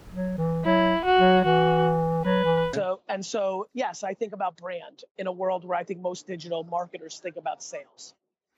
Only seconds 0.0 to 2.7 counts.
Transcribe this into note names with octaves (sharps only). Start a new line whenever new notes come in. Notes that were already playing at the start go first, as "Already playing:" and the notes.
F#3
E3
F#3 E4
F#4
F#3
E3 F#4
F#3 B4
E3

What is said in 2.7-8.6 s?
so and so yes, I think about brand in a world where I think most digital marketers think about sales.